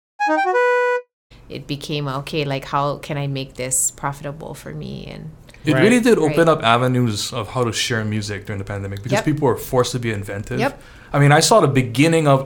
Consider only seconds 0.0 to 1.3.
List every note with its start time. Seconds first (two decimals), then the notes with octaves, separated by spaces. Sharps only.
0.20 G#5
0.29 D#4
0.37 G5
0.45 F#4
0.54 B4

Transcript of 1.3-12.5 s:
it became okay, like how can I make this profitable for me? And It Right. really did open Right. up avenues of how to share music during the pandemic because Yep. people were forced to be inventive. Yep. I mean, I saw the beginning of.